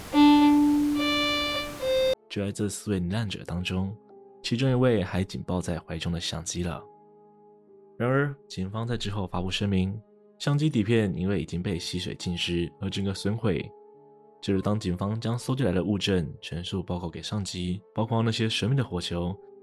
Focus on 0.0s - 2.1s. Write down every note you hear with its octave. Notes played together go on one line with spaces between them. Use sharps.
D4
D5
C5